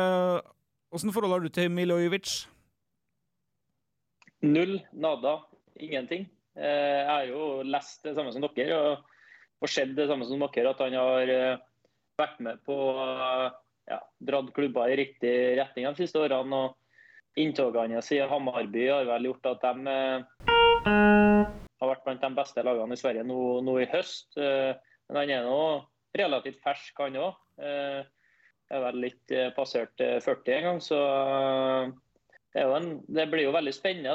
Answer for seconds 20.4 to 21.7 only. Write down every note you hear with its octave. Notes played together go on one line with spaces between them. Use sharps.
A#4
G#3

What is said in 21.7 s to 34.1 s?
har vært blant de beste lagene i Sverige nå, nå i høst. Eh, men han er nå relativt fersk, han òg. Eh, er vel litt passert 40 en gang, så det, en, det, blir jo veldig spennende.